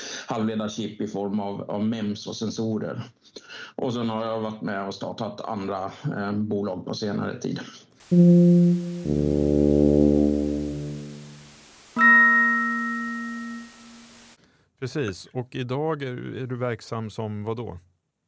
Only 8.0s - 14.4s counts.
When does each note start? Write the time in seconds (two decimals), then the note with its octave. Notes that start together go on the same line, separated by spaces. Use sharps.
8.12 F3
9.05 D2
11.96 A#3 E6 A#6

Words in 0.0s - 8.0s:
halvledarchip i form av, av MEMS och sensorer. Och sen har jag varit med och startat andra eh, bolag på senare tid.